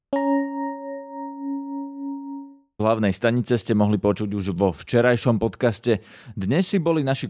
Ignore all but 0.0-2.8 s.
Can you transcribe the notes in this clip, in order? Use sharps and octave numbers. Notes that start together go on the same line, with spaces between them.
C#4 A#5